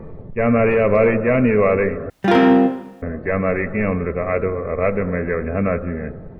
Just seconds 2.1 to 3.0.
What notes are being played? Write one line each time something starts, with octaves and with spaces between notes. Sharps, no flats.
G3 C4 F4 A#4